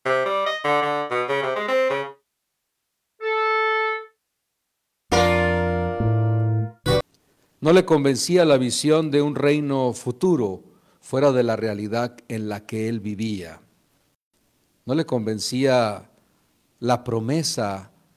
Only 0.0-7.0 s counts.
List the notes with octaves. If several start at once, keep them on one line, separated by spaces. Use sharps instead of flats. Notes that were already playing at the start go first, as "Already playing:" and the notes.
C3
G3
D#5
D3
D3
B2
C#3
C3
G#3
C4
C#3
A4
F2 D4 F4 A#4
A2
E1 B2 D3 G3 F#4 B4